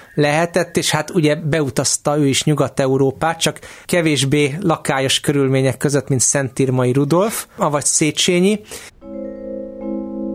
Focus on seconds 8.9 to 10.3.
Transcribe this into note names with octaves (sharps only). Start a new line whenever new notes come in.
G#3 C4 E4 C#5
C5
A#4
C5
G#3 C4 E4